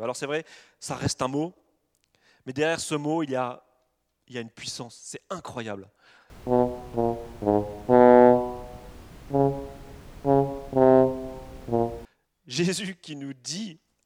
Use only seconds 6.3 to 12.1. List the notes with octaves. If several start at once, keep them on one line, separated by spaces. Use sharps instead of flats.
B2
A#2
G#2
B2
C#3
C#3
C3
A#2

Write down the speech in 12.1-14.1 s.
Jésus qui nous dit